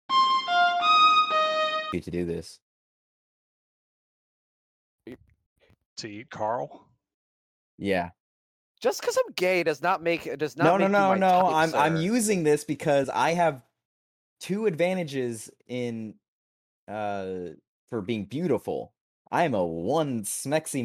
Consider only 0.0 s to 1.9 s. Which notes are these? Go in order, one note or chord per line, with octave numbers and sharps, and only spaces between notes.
C6
F5
D#6
D#5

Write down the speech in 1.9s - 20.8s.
you to do this. to eat Carl. Yeah. Just because I'm gay does not make it does not. No, no, make you no, no. type, I'm I'm using this because I have two advantages in uh for being beautiful. I am a one smexy